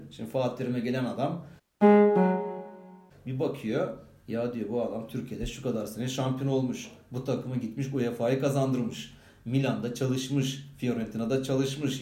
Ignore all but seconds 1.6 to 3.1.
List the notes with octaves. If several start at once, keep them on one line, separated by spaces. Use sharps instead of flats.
G#3
F#3